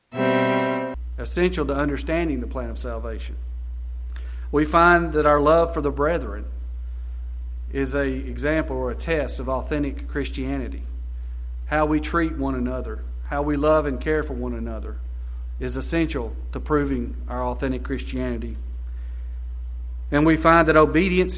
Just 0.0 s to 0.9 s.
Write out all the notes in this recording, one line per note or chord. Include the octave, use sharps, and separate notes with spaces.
B2 G3 C4 E5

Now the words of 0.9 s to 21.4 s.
essential to understanding the plan of salvation. We find that our love for the brethren is a example or a test of authentic Christianity. How we treat one another, how we love and care for one another is essential to proving our authentic Christianity. And we find that obedience